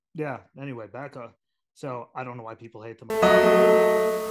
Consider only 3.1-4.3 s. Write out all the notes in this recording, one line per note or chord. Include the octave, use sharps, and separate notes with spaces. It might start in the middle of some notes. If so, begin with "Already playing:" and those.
Already playing: A3
F#3 D#5
A3
A3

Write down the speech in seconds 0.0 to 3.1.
yeah, anyway, back up. So I don't know why people hate them.